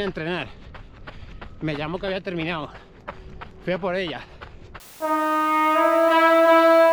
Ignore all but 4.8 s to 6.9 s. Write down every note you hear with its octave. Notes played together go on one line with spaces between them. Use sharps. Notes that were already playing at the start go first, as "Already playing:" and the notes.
D#4
E4
E4
E4